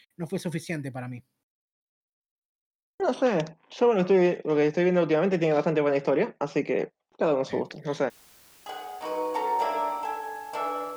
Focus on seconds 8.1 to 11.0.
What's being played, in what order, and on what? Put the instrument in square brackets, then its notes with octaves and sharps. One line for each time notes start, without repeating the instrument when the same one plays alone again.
[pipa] G#4 F#5
F#3 D#4 F#4 B4
C#4 F#4 A4 A#5
G3 A#3 D4 E4
A4 G#5
E3 D4 E5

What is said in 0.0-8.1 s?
no fue suficiente para mí. No sé. Yo bueno, estoy, lo que estoy viendo últimamente tiene bastante buena historia, así que cada uno su gusto. No sé.